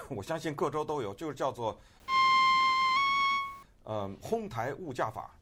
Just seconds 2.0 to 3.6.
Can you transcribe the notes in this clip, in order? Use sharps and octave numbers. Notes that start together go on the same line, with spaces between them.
C6
C#6